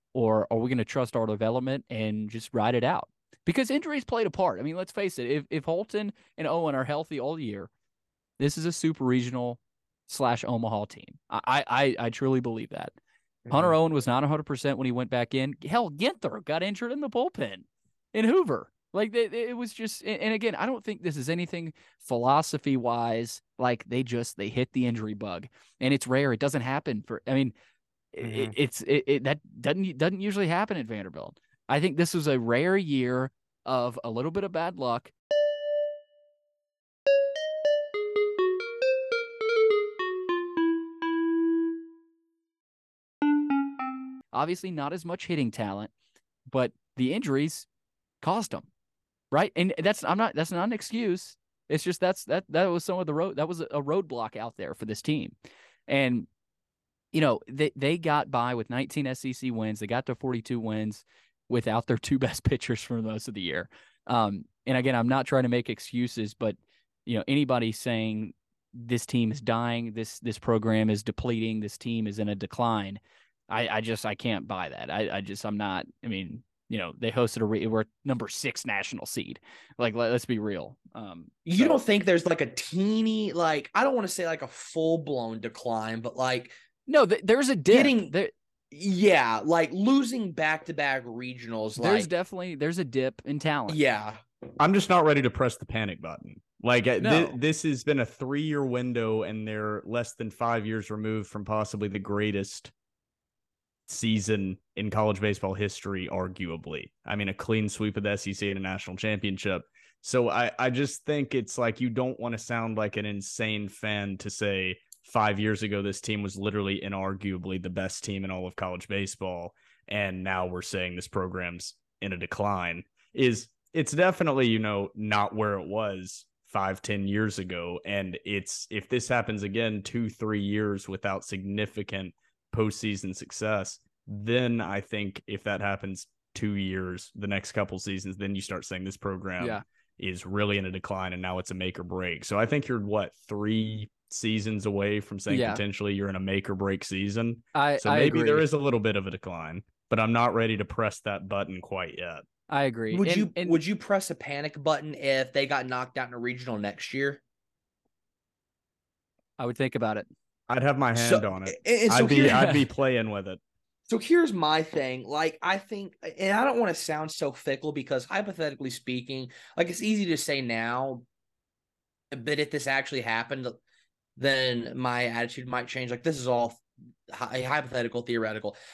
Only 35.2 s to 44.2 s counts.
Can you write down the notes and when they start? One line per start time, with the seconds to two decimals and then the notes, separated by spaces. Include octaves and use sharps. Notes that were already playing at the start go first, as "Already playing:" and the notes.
35.31 D5
37.07 C#5
37.36 D#5
37.65 D5
37.94 G#4
38.16 G#4
38.39 F#4
38.60 A#4
38.82 C5
39.12 A#4
39.41 A4
39.49 A#4
39.56 A4
39.70 G#4
39.99 F#4
40.29 F4
40.57 E4
41.02 E4
43.22 D4
43.50 C#4
43.79 C4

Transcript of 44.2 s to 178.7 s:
Obviously, not as much hitting talent, but the injuries cost them, right? And that's I'm not that's not an excuse. It's just that's that that was some of the road that was a roadblock out there for this team, and you know they they got by with 19 SEC wins. They got to 42 wins without their two best pitchers for most of the year. Um, and again, I'm not trying to make excuses, but you know anybody saying this team is dying, this this program is depleting, this team is in a decline, I I just I can't buy that. I I just I'm not. I mean. You know they hosted a re- we're number six national seed. Like let, us be real. Um, You so- don't think there's like a teeny, like I don't want to say like a full blown decline, but like No, th- there's a dip. Getting- there, yeah, like losing back to back regionals. there's Like definitely there's a dip in talent. yeah, I'm just not ready to press the panic button. Like uh, No. this has been a three year window, and they're less than five years removed from possibly the greatest season in college baseball history, arguably. I mean, a clean sweep of the SEC and a national championship. So I, I just think it's like you don't want to sound like an insane fan to say five years ago this team was literally inarguably the best team in all of college baseball, and now we're saying this program's in a decline. Is it's definitely you know not where it was five ten years ago and it's if this happens again two three years without significant postseason success then i think if that happens two years the next couple seasons then you start saying this program Yeah. is really in a decline and now it's a make or break so i think you're what three seasons away from saying Yeah. potentially you're in a make or break season I so maybe agree. there is a little bit of a decline but i'm not ready to press that button quite yet I agree. would And- you and would you press a panic button if they got knocked out in a regional next year? I would think about it. i'd have my hand So- on it and- and so I'd be here- I'd be playing with it. So here's my thing. Like, I think, and I don't want to sound so fickle because hypothetically speaking, like it's easy to say now, but if this actually happened, then my attitude might change. Like, this is all hy- hypothetical, theoretical.